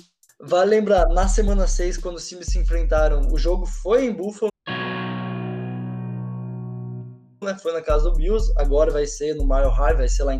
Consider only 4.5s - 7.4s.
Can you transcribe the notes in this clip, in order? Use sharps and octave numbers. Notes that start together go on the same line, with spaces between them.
B2 F#3 D#4 F4 C#5